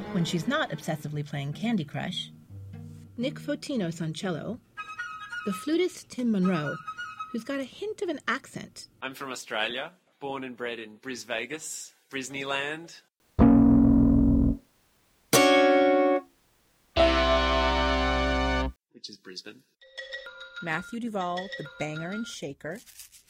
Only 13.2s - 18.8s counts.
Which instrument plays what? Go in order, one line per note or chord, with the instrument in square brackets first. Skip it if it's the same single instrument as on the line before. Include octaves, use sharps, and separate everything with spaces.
[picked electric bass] D#1 B1 A#3 C#4
[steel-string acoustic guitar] C#4 D4 F#4 C#5
[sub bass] B1 [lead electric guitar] C3 [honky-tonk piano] E4 E5 [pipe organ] D5 F#5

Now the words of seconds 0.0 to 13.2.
when she's not obsessively playing Candy Crush. Nick Photinos on cello. The flutist Tim Munro, who's got a hint of an accent. I'm from Australia, born and bred in Bris Vegas, Brisneyland,